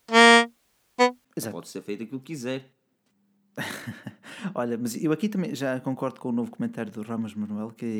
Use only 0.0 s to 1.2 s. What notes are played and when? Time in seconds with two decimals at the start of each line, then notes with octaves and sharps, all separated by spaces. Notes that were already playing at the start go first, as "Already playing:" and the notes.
0.11 A#3
1.00 B3